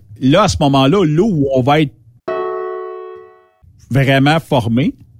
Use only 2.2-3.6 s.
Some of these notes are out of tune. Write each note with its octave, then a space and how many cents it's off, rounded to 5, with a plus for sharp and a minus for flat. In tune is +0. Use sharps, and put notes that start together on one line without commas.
F#4 +0 A4 -10 E5 -40